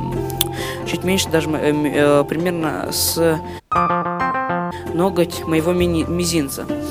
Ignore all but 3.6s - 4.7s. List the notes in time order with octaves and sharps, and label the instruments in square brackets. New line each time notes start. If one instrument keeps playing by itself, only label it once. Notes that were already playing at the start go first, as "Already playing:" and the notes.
[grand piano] D#6
[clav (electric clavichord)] F3 [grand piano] D6
[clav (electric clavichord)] F3
F3
[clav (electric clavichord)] C4 [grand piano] C6
[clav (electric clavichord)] C4
F3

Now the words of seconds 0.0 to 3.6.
чуть меньше даже э, э, примерно с